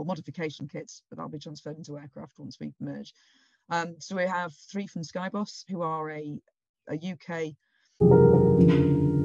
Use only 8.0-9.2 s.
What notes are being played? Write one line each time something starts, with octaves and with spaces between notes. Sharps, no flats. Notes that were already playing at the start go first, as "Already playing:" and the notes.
Already playing: F#1 E2 C3 F3 G#3 G4 G#4
A#4
A#4
G1 F2 C#3 F3